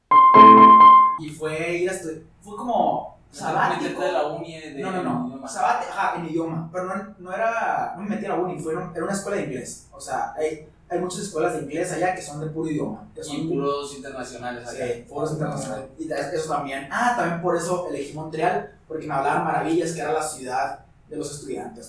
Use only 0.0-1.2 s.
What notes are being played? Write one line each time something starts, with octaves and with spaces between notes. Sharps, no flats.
C6
C3 A3 E4 C6
C6
C6